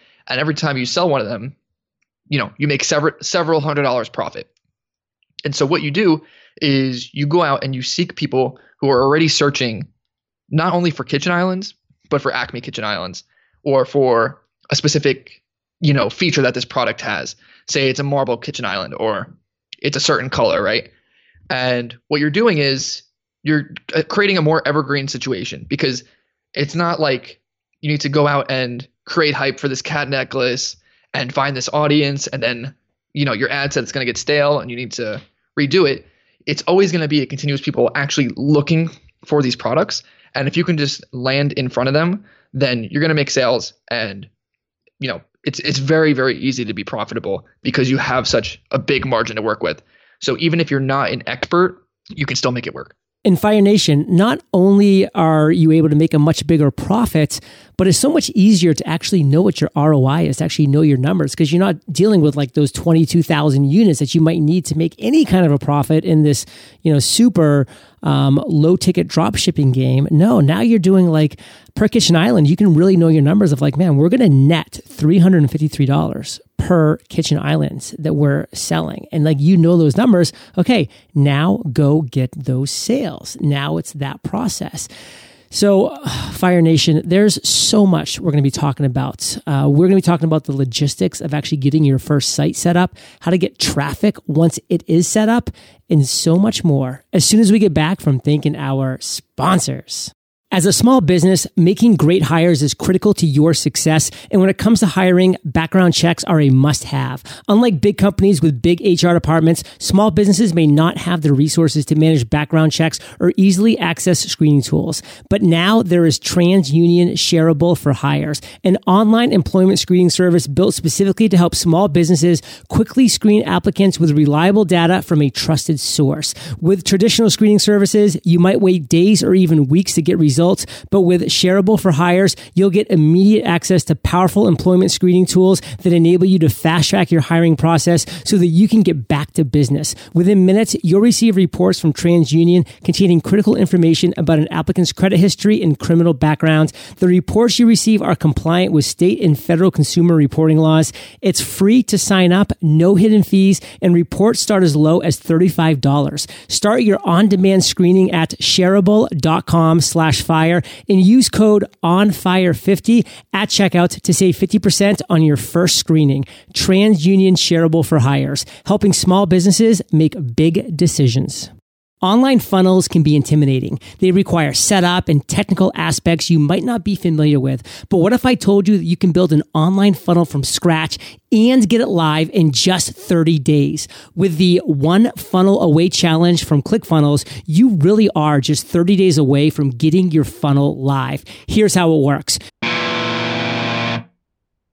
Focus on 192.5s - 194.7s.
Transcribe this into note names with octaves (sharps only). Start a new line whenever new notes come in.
A#2 E3